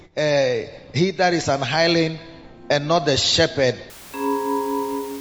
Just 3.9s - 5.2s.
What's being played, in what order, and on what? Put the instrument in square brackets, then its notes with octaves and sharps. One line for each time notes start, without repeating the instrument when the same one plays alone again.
[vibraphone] C#4 G#4 C5 A#5 B5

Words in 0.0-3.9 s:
uh, he that is an hireling and not the shepherd,